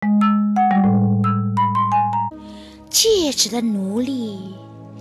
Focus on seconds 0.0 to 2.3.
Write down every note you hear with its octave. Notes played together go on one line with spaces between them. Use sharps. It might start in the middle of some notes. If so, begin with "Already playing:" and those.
G#3
E6
F#5
G3
A2
E6
B5
C6
G#5
A#5